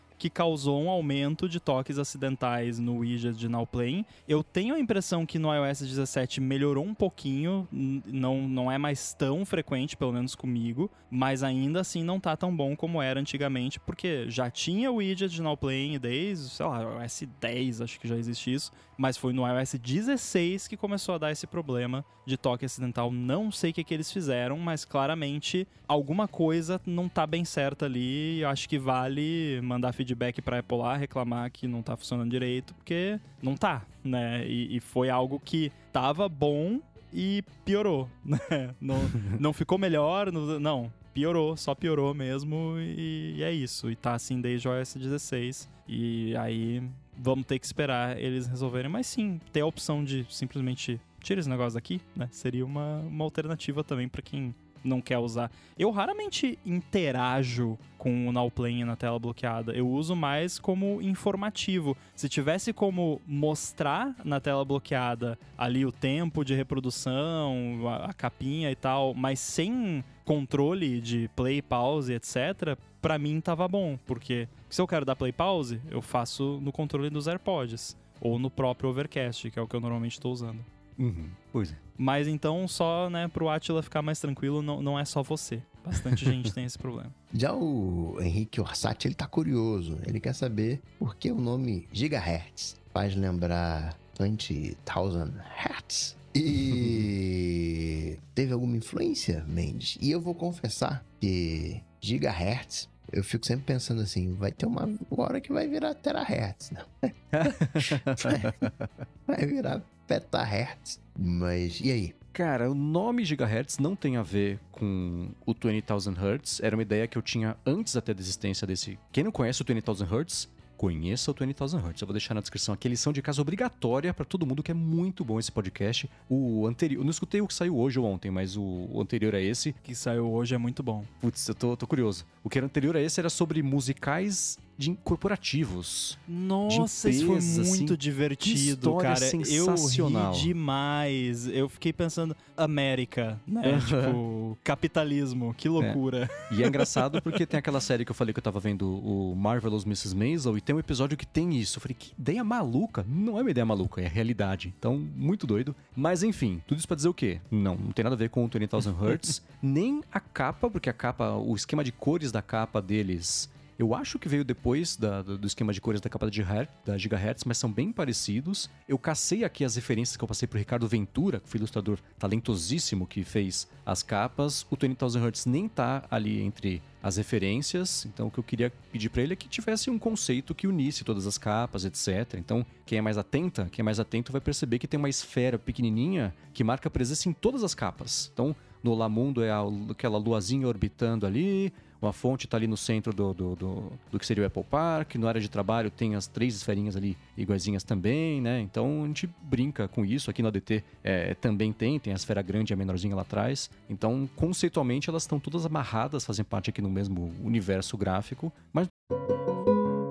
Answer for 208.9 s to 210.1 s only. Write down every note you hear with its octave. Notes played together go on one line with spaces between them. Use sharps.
C#3 B4
C#3 B4
F#3 B4
G#3 B4
C#3